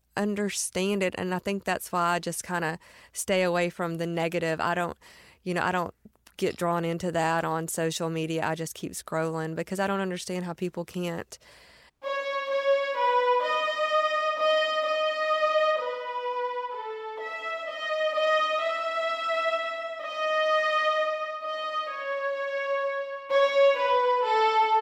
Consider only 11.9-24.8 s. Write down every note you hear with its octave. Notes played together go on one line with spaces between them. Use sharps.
C#5
C#5
B4
D#5
D#5
D#5
B4
A4
E5
D#5
D#5
E5
D#5
D#5
C#5
C#5
B4
A4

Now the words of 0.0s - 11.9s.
understand it and I think that's why I just kind of stay away from the negative. I don't, you know, I don't get drawn into that on social media. I just keep scrolling because I don't understand how people can't